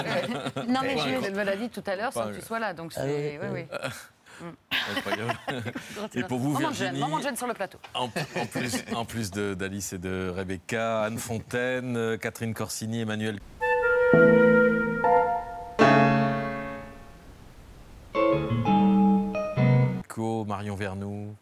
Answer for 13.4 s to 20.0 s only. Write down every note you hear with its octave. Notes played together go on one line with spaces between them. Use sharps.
B4 A5
A#4
E3 A3 B3
B4 F5 A5 A#5
C#3 A3
E4 A4 C5 C#5
D2 G#4
A#2
G3 D#4 A4 G#5
D#5
C3 F#3 G#3 A#3 B3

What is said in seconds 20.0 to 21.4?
Co, Marion Vernou.